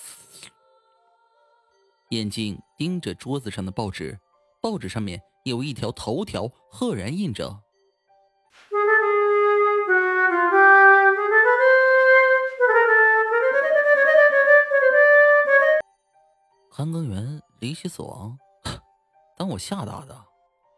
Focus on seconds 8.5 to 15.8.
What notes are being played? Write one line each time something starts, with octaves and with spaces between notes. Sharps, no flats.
G#4
A4
G#4
F#4
F4
G4
G#4
A4
B4
C5
B4
A4
A#4
A4
A4
A#4
C5
C#5
D#5
D5
D5
C#5
D#5
D5
C#5
D5
C#5
C5
D5
C#5
D#5